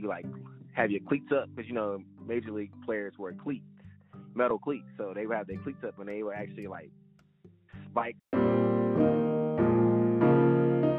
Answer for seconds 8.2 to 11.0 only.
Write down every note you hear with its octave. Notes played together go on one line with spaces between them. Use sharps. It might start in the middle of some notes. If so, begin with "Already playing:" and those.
A#2 G3 C4
D#3 A#3 D#4
A#2 F3 G#3
C#3 F3 A#3 D#4
D#4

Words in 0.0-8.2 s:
you like have your cleats up because you know major league players wear cleats, metal cleats, so they would have their cleats up and they were actually like spike